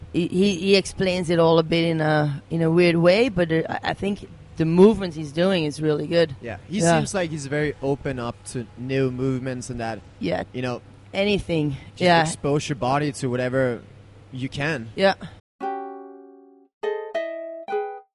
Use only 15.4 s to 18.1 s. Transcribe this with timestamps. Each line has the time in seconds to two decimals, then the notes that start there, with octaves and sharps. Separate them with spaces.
15.60 C#4 F#4 G4
16.83 G#4 A4 C5 D#5
17.14 E4 D#5 E5
17.68 G#4 B4 G5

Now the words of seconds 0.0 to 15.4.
he, he explains it all a bit in a in a weird way, but uh, I think the movements he's doing is really good. Yeah, he Yeah. seems like he's very open up to new movements and that Yeah, you know anything. just yeah, expose your body to whatever you can. yeah,